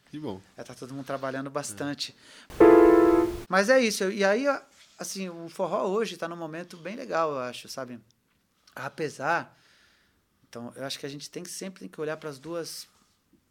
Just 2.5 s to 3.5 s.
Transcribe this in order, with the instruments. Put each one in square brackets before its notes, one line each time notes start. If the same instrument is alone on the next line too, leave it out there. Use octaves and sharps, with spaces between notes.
[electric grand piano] E4 F4 G#4 A4 B4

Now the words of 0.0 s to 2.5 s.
Que bom. É, tá todo mundo trabalhando bastante. É.